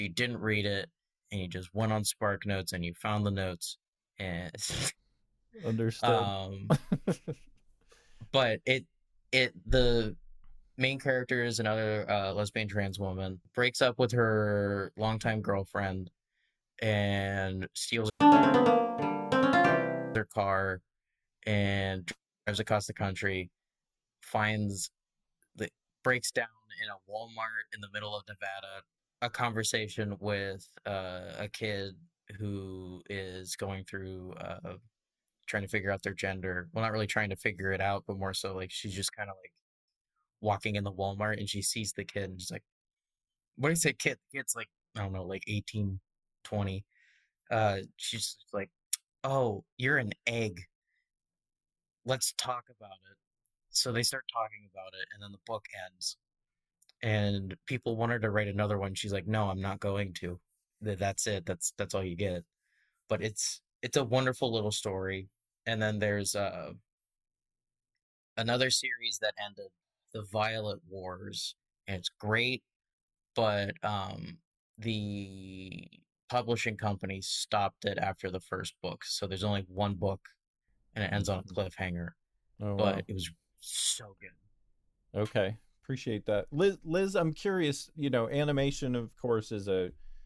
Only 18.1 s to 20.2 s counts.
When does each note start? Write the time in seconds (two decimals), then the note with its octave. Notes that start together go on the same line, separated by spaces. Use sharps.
18.20 D4
18.32 C#3 F#3 A3 C#4
18.43 C4
18.54 B3
18.66 A#3
18.98 D3 G3
19.32 C4
19.43 C#4
19.53 F4
19.64 C3 E3 G3 G4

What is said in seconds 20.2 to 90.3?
her car and drives across the country finds the breaks down in a walmart in the middle of nevada a conversation with uh, a kid who is going through uh, trying to figure out their gender. Well, not really trying to figure it out, but more so like she's just kind of like walking in the Walmart and she sees the kid and she's like, what do you say, kid? Kid's like, I don't know, like 18, 20. Uh, she's like, oh, you're an egg. Let's talk about it. So they start talking about it and then the book ends. And people want her to write another one. She's like, no, I'm not going to. That's it. That's that's all you get. But it's it's a wonderful little story and then there's uh, another series that ended the violet wars and it's great but um, the publishing company stopped it after the first book so there's only one book and it ends on a cliffhanger oh, but wow. it was so good Okay, appreciate that, Liz. Liz, I'm curious. You know, animation, of course, is a